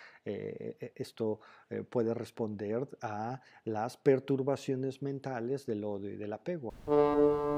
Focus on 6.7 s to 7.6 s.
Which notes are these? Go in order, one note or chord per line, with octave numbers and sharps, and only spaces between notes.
D3
D3